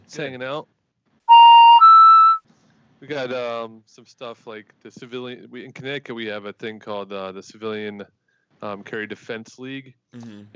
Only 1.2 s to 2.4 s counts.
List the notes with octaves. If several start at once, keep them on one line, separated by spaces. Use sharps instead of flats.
A#5
E6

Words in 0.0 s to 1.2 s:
Just good. hanging out.